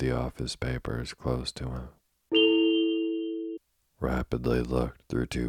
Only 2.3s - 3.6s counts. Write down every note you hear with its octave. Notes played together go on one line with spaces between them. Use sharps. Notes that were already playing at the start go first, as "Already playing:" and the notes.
E4 A4 F7 G7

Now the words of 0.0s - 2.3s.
the office papers close to him,